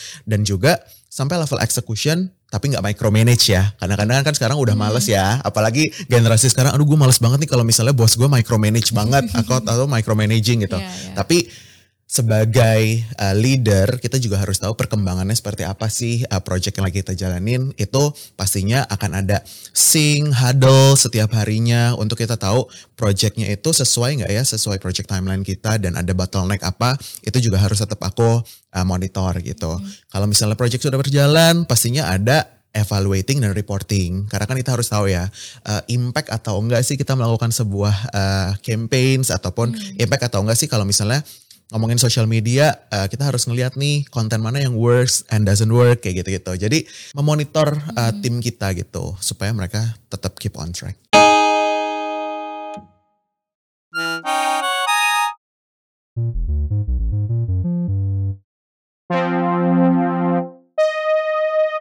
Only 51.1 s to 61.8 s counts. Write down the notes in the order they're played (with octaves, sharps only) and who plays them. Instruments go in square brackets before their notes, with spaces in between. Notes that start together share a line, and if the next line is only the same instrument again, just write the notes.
[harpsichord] D#4 G#4
[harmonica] E3 F6
C#4 D#4 G5
C#5 F#5
G#5 A#5 D#6
[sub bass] A#2
E1
D2
G#2
B1
A1
G#2
A#2
F#2
F3
G2
[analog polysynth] F3 C4
D#5